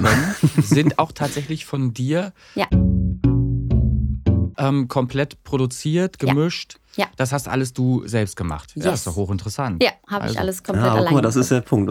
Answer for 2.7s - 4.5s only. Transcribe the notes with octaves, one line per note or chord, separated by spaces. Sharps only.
B1 F2 A2 F#3
A#1 B2 C#4
G#1 C#2 B2 A3
F2 A2 G3